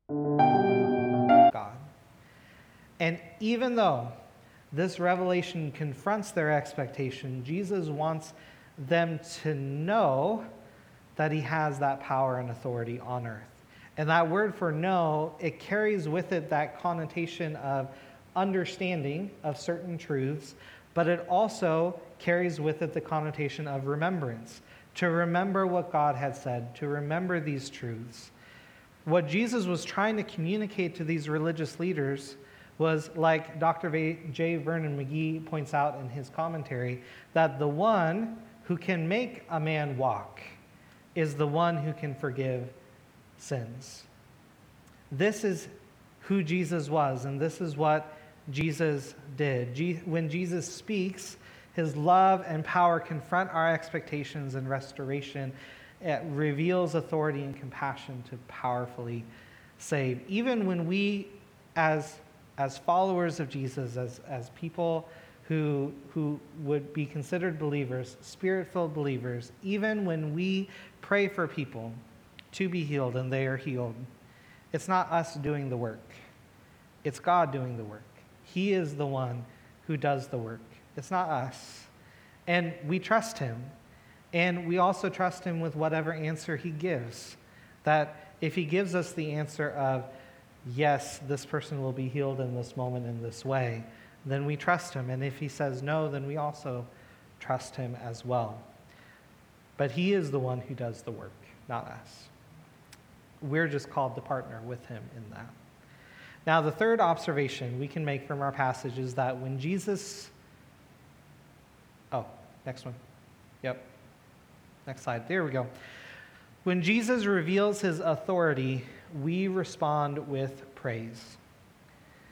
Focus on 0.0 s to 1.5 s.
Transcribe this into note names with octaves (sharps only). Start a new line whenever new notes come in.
D3
D3
B2 G5
G3
B2
B2
B2
B2
D4 F5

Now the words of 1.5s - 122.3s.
God. And even though this revelation confronts their expectation, Jesus wants them to know that he has that power and authority on earth. And that word for know, it carries with it that connotation of understanding of certain truths, but it also carries with it the connotation of remembrance. To remember what God had said, to remember these truths. What Jesus was trying to communicate to these religious leaders was like Dr. J. Vernon McGee points out in his commentary that the one who can make a man walk is the one who can forgive sins. This is who Jesus was, and this is what Jesus did. When Jesus speaks, his love and power confront our expectations and restoration. It reveals authority and compassion to powerfully save. Even when we, as, as followers of Jesus, as, as people who, who would be considered believers, spirit filled believers, even when we pray for people to be healed and they are healed, it's not us doing the work, it's God doing the work. He is the one who does the work, it's not us. And we trust Him. And we also trust Him with whatever answer He gives. That if He gives us the answer of, yes, this person will be healed in this moment in this way, then we trust Him. And if He says no, then we also trust Him as well. But He is the one who does the work, not us. We're just called to partner with him in that. Now, the third observation we can make from our passage is that when Jesus. Oh, next one. Yep. Next slide. There we go. When Jesus reveals his authority, we respond with praise.